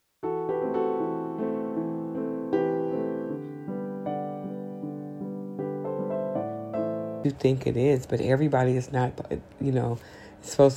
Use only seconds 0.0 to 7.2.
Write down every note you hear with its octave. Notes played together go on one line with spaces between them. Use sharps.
E3 F#4 A4
G4 B4
A3 C4
F#4 A4
E3
A3 C4
E3
A3 C4
E3 G4 B4
A3 C4
D3
G3 B3
D3 D5 F#5
G3 B3
D3
G3 B3
D3 G4 B4
A4 C5
G3 B3
C5 E5
A2 D5 F#5
E3 A3 C5 E5